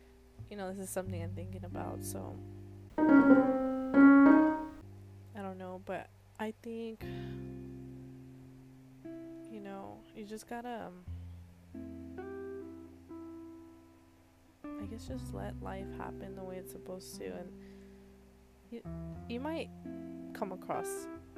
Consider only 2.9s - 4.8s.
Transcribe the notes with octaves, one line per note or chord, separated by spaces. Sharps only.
D#4
C#4
C#4
C4
C#4
D#4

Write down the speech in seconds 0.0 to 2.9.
you know, this is something I'm thinking about, so